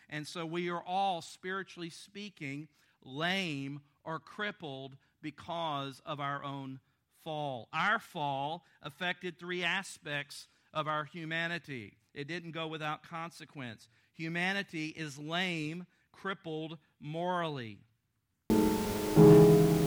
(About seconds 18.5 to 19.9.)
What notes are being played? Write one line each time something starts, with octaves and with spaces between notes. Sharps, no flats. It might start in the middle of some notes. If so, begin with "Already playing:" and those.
Already playing: G#2 F#3 A3
D#2 C#3 E3 G#3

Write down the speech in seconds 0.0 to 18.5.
And so we are all, spiritually speaking, lame or crippled because of our own fall. Our fall affected three aspects of our humanity. It didn't go without consequence. Humanity is lame, crippled morally.